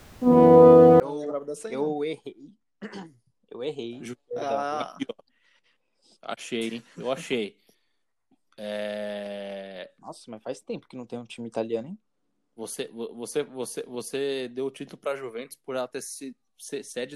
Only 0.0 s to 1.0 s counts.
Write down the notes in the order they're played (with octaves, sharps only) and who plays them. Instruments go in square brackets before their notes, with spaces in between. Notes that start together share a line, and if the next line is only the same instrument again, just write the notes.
[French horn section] F#2 E3 B3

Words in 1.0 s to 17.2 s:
Eu não eu, dessa aí. eu errei. Eu errei. Ah. Aqui, ó. Achei, hein? Eu achei. É... Nossa, mas faz tempo que não tem um time italiano, hein? Você, você, você, você deu o título pra Juventus por ela ter se, ser sede